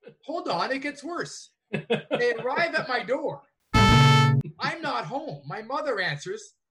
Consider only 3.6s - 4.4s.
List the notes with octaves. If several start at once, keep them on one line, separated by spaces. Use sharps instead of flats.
A2 G3 A4
A#2 C#3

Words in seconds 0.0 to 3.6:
Hold on, it gets worse. They arrive at my door.